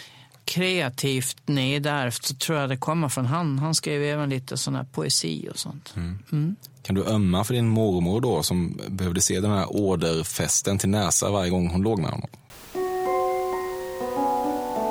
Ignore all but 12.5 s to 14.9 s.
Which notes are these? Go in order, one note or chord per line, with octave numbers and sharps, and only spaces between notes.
F#4
C5
A#5
B3
C#4
D4
A3